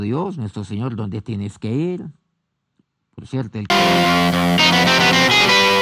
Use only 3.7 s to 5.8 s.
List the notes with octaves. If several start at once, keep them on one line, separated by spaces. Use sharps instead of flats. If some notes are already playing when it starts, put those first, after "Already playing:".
Already playing: G3 F4
F2
F2
F2
F2 D#4
B3
C3 C4
B3
B2 C4
G#4
G3
B4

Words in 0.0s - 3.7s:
Dios, nuestro Señor, dónde tienes que ir. Por cierto, él